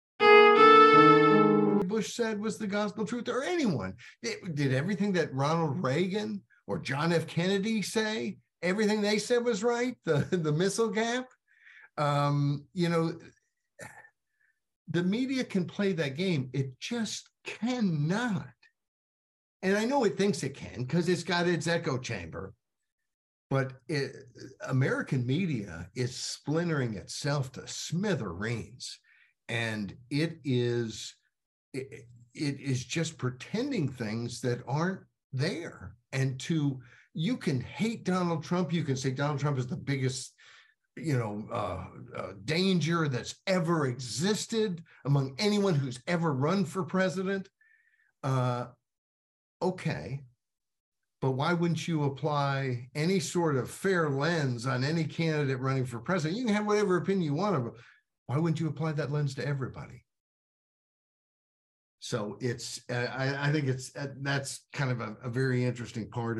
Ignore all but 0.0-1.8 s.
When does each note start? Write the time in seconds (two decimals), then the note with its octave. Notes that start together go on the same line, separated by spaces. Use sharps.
0.20 A#3 G#4
0.57 D3 A4
0.93 D#3
1.30 G#3
1.66 G3